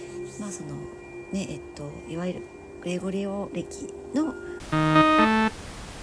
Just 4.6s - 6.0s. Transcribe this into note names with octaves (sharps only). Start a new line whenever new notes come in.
D#3
D#4
A3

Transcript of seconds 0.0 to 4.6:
まあそのねえっといわゆるグレゴリオ歴の